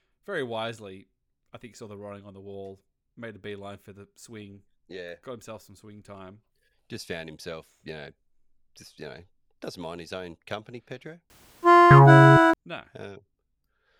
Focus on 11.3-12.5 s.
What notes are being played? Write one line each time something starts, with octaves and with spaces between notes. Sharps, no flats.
F4
C#3
E4 F#5